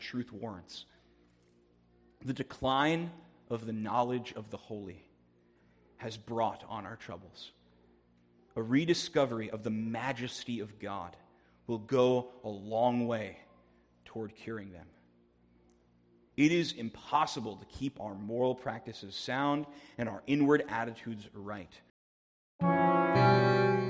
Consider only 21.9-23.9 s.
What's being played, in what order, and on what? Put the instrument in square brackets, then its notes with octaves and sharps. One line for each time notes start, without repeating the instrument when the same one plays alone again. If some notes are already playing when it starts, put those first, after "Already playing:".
[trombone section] E3 C#4 [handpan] F3
[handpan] B2 [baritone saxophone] G3